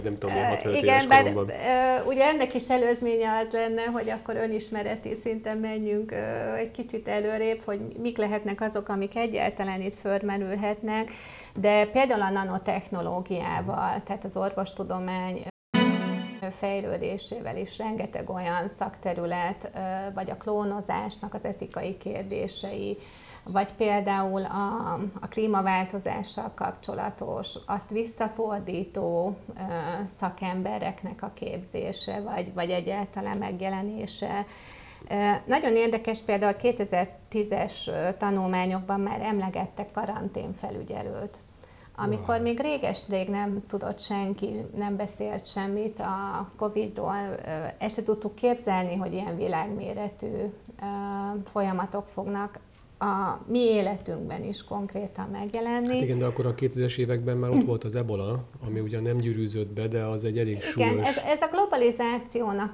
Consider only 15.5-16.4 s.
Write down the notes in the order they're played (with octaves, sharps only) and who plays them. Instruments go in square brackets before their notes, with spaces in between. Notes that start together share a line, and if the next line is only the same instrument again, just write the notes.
[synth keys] F#3 A3 [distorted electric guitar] B3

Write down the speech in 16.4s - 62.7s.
fejlődésével is rengeteg olyan szakterület, vagy a klónozásnak az etikai kérdései, vagy például a, a klímaváltozással kapcsolatos, azt visszafordító ö, szakembereknek a képzése, vagy, vagy egyáltalán megjelenése. Nagyon érdekes például 2010-es tanulmányokban már emlegettek karanténfelügyelőt. Amikor még réges-rég nem tudott senki, nem beszélt semmit a Covid-ról, ezt se tudtuk képzelni, hogy ilyen világméretű folyamatok fognak a mi életünkben is konkrétan megjelenni. Hát igen, de akkor a 2000-es években már ott volt az ebola, ami ugyan nem gyűrűzött be, de az egy elég igen, súlyos... Igen, ez, ez a globalizációnak